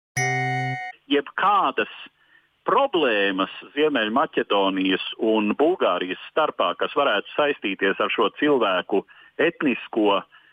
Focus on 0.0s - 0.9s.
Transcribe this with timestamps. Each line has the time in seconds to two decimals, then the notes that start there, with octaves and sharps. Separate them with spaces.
0.17 C3 F#5 A#6 C7 C#7